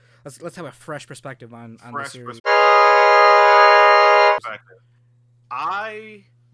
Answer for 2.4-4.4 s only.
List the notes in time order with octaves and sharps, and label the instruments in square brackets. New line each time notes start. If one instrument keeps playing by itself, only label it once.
[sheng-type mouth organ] G#4 B4 C#5 D#5 C6 F6